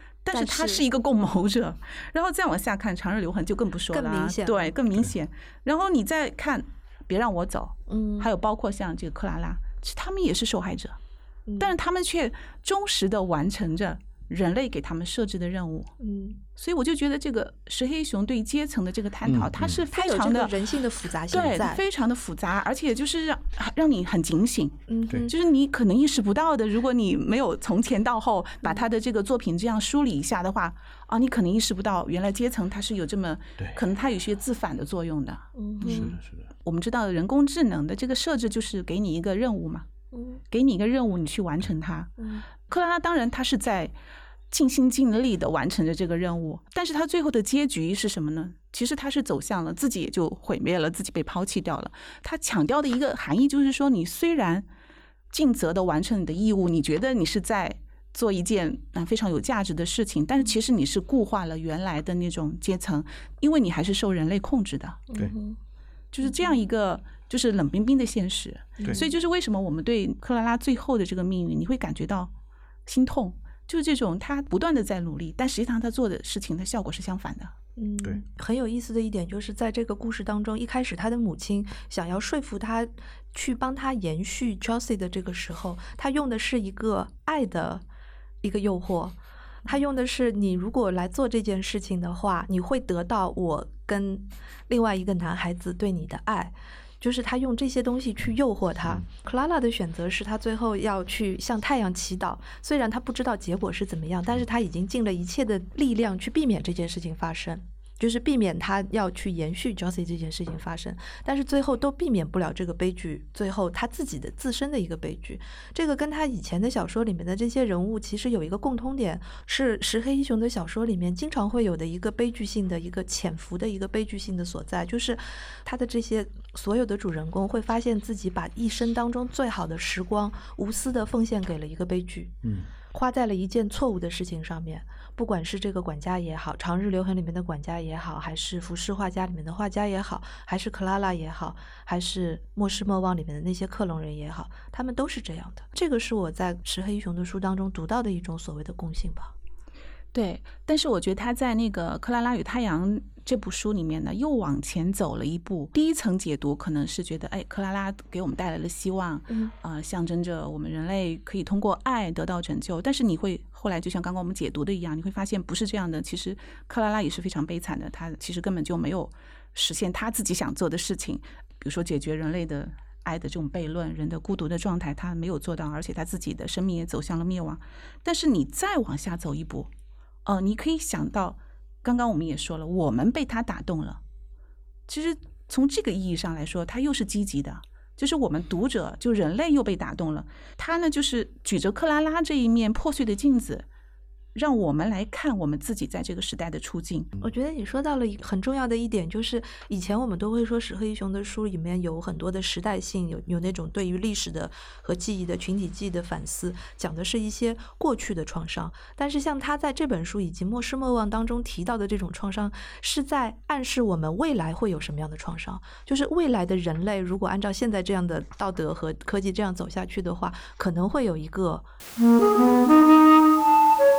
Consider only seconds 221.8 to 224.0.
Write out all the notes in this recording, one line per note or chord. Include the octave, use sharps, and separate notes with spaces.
A#3
G#4
B3
D#4
D#4
A5
C#5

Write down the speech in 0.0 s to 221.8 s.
但是他是一个共谋者。然后再往下看，长日留痕就更不说了，更明显，对，更明显。然后你再看，别让我走，嗯，还有包括像这个克拉拉，其实他们也是受害者，但是他们却忠实的完成着。人类给他们设置的任务，嗯，所以我就觉得这个石黑熊对阶层的这个探讨，它是非常的人性的复杂性，对，非常的复杂，而且就是让让你很警醒，嗯，对，就是你可能意识不到的，如果你没有从前到后把他的这个作品这样梳理一下的话，啊，你可能意识不到原来阶层它是有这么，对，可能它有些自反的作用的，嗯，是的，是的，我们知道人工智能的这个设置就是给你一个任务嘛，嗯，给你一个任务，你去完成它，嗯，克拉拉当然他是在。尽心尽力的完成着这个任务，但是他最后的结局是什么呢？其实他是走向了自己也就毁灭了，自己被抛弃掉了。他强调的一个含义就是说，你虽然尽责的完成你的义务，你觉得你是在做一件啊非常有价值的事情，但是其实你是固化了原来的那种阶层，因为你还是受人类控制的。对，就是这样一个就是冷冰冰的现实。所以就是为什么我们对克拉拉最后的这个命运，你会感觉到心痛。就是这种，他不断的在努力，但实际上他做的事情的效果是相反的。嗯，对。很有意思的一点就是，在这个故事当中，一开始他的母亲想要说服他 去帮他延续 Josie 的这个时候，他用的是一个爱的 一个诱惑，他用的是你如果来做这件事情的话，你会得到我跟另外一个男孩子对你的爱。就是他用这些东西去诱惑他。克拉拉的选择是他最后要去向太阳祈祷，虽然他不知道结果是怎么样，但是他已经尽了一切的力量去避免这件事情发生。就是避免他要去延续 Josie 这件事情发生，但是最后都避免不了这个悲剧，最后他自己的自身的一个悲剧。这个跟他以前的小说里面的这些人物其实有一个共通点，是石黑一雄的小说里面经常会有的一个悲剧性的一个潜伏的一个悲剧性的所在，就是他的这些所有的主人公会发现自己把一生当中最好的时光无私的奉献给了一个悲剧。嗯。花在了一件错误的事情上面，不管是这个管家也好，《长日留痕》里面的管家也好，还是《浮世画家》里面的画家也好，还是克拉拉也好，还是《莫失莫忘》里面的那些克隆人也好，他们都是这样的。这个是我在石黑一雄的书当中读到的一种所谓的共性吧。对，但是我觉得他在那个《克拉拉与太阳》这部书里面呢，又往前走了一步。第一层解读可能是觉得，哎，克拉拉给我们带来了希望，嗯，啊，象征着我们人类可以通过爱得到拯救。但是你会后来就像刚刚我们解读的一样，你会发现不是这样的。其实克拉拉也是非常悲惨的，他其实根本就没有实现他自己想做的事情，比如说解决人类的爱的这种悖论，人的孤独的状态，他没有做到，而且他自己的生命也走向了灭亡。但是你再往下走一步。哦，你可以想到，刚刚我们也说了，我们被他打动了。其实从这个意义上来说，他又是积极的，就是我们读者，就人类又被打动了。他呢，就是举着克拉拉这一面破碎的镜子。让我们来看我们自己在这个时代的处境。我觉得你说到了一个很重要的一点，就是以前我们都会说石黑一雄的书里面有很多的时代性，有有那种对于历史的和记忆的群体记忆的反思，讲的是一些过去的创伤。但是像他在这本书以及《莫失莫忘》当中提到的这种创伤，是在暗示我们未来会有什么样的创伤。就是未来的人类如果按照现在这样的道德和科技这样走下去的话，可能会有一个。